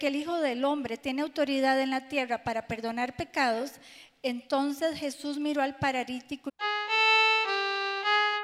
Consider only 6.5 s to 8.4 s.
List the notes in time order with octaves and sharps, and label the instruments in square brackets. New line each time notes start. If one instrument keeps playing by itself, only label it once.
[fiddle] G#4
A4
G4
G#4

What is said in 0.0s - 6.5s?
que el Hijo del Hombre tiene autoridad en la tierra para perdonar pecados. Entonces Jesús miró al paralítico